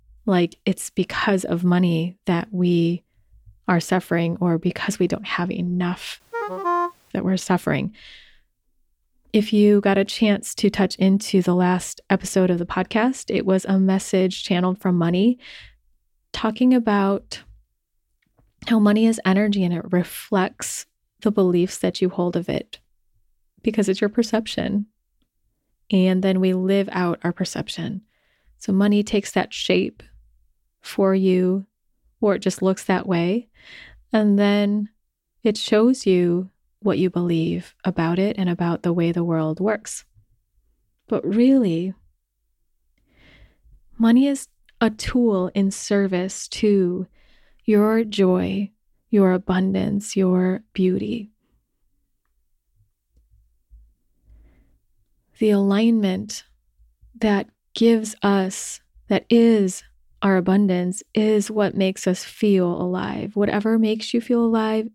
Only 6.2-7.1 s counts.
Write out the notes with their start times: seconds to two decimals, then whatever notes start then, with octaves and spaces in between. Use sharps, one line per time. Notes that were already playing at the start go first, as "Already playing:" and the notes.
6.33 A#4
6.41 G#4
6.49 F#3
6.57 G4
6.64 F4